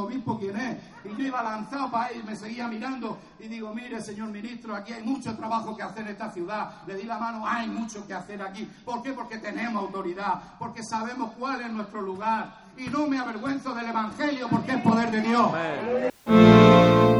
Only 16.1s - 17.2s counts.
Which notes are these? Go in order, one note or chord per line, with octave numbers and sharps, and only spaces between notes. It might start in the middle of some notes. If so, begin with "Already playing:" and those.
A#1 A#2 F3 A3 C5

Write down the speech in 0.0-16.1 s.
obispo quién es? Y yo iba lanzado para él, me seguía mirando y digo, mire, señor ministro, aquí hay mucho trabajo que hacer en esta ciudad. Le di la mano, hay mucho que hacer aquí. ¿Por qué? Porque tenemos autoridad, porque sabemos cuál es nuestro lugar. Y no me avergüenzo del Evangelio porque es poder de Dios.